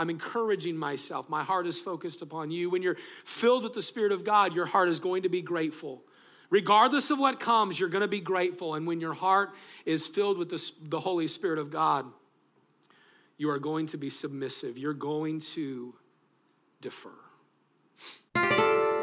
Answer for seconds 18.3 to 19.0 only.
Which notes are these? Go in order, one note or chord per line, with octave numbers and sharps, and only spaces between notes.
F4
G4
D5
A4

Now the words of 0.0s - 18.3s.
I'm encouraging myself. My heart is focused upon you. When you're filled with the Spirit of God, your heart is going to be grateful. Regardless of what comes, you're going to be grateful. And when your heart is filled with the, the Holy Spirit of God, you are going to be submissive. You're going to defer.